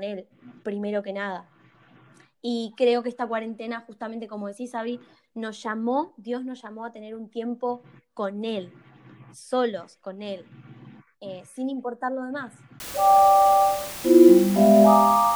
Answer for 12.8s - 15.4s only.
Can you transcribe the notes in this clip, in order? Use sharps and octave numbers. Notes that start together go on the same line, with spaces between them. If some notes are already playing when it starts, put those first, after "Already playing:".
C#5 D5 G5 D6
B3 E4 F4 C5
G3
G#3 B3 G4 D5 E5 F5
F5 G#5 A#5 D6 D#6